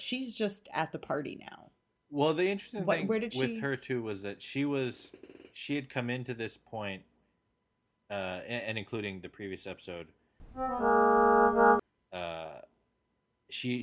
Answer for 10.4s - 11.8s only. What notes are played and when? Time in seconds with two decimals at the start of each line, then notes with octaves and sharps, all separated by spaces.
10.55 C4
10.67 B3
10.77 G#3 A#3
11.53 G#3 A#3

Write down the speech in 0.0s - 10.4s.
she's just at the party now. Well, the interesting What- thing where did with she- her too was that she was she had come into this point, uh, and, and including the previous episode,